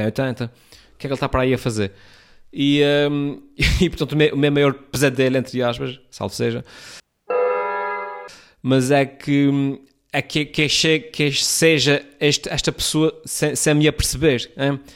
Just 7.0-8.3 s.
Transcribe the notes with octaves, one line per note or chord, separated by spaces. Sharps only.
G3 G#4 B4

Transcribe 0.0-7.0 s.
80? O que é que ele está para aí a fazer? E, um, e portanto, o meu, o meu maior pesadelo, entre aspas, salvo seja,